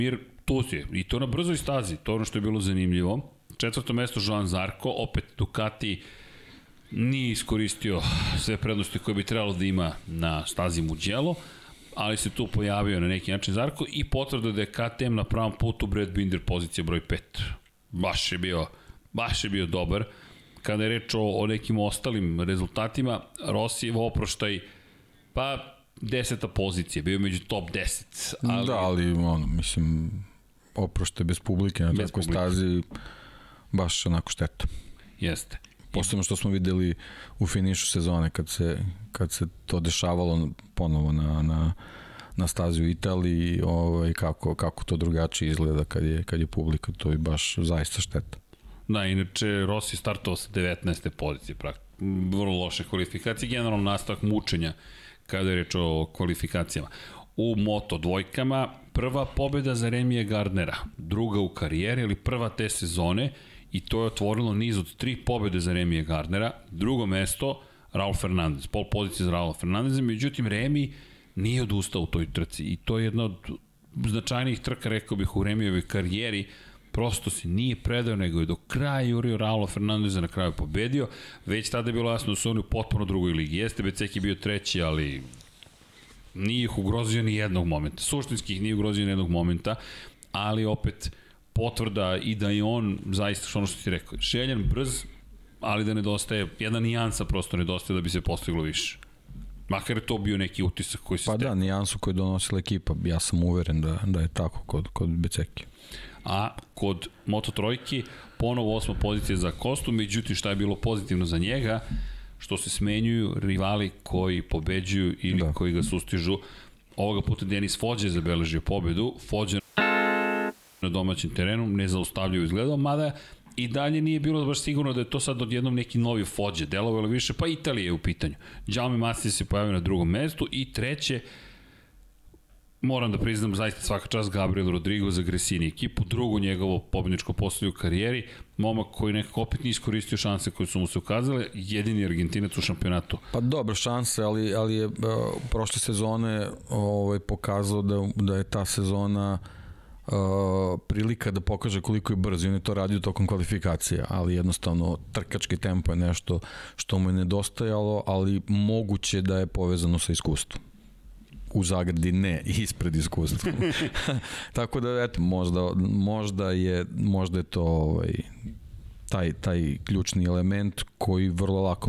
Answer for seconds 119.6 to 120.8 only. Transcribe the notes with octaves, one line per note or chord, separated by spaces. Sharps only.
G#3 C4 F4 A4